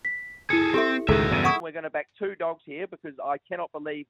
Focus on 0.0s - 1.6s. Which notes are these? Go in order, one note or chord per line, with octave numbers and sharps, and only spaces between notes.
B6
E4 G#4 A4 C#7
C4 G4 A4 E5
C#2 A2 D#3 F#4 G#4 A4 E5
E2 G2 C#3
E4 F#5 C#6 D#6